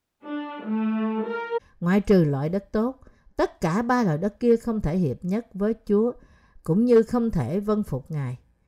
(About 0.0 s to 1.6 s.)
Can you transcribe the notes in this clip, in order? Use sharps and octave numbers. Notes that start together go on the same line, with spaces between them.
D4
A3
A#4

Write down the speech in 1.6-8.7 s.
ngoại trừ loại đất tốt. Tất cả ba loại đất kia không thể hiệp nhất với Chúa, cũng như không thể vân phục Ngài.